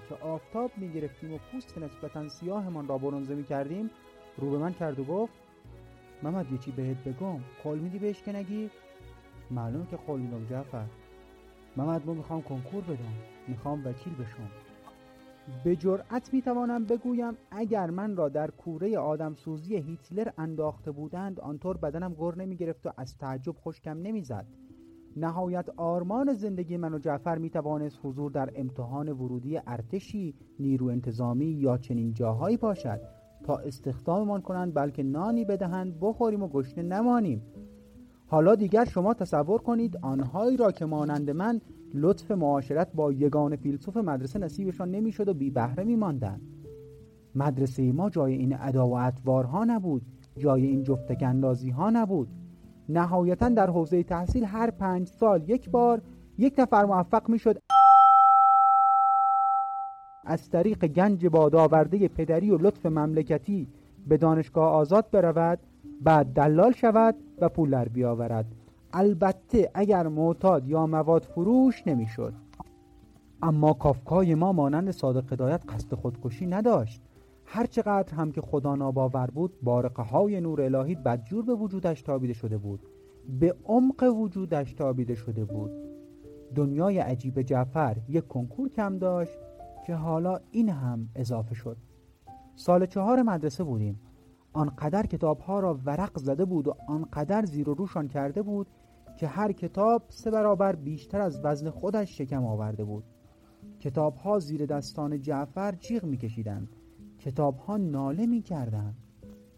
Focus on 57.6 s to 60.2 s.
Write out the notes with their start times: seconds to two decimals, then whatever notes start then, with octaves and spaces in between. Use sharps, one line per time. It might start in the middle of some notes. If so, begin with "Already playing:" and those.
57.70 G5 E6